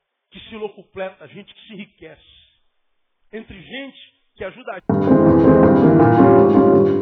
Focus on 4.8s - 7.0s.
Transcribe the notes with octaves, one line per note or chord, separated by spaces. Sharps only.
G2
E3 G#3 C4
E2
E3 G#3 C4
G2
E3 A#3
A#2
G3 C#4 F4
G#2
G3 C#4 F4
G2